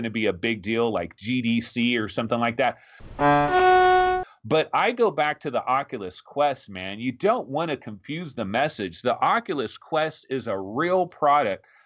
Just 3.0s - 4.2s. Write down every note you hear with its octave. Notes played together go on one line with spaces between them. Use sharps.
D3
F#4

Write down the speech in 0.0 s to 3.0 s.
to be a big deal like gdc or something like that